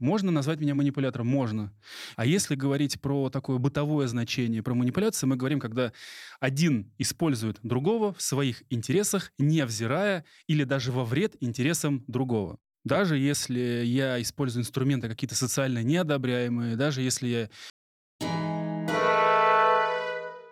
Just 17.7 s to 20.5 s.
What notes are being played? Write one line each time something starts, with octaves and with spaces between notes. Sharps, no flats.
E3 G#3 D#4
A3 G#4 A#4 B4 D#5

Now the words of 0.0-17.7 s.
Можно назвать меня манипулятором? Можно. А если говорить про такое бытовое значение, про манипуляцию, мы говорим, когда один использует другого в своих интересах, невзирая или даже во вред интересам другого. Даже если я использую инструменты какие-то социально неодобряемые, даже если я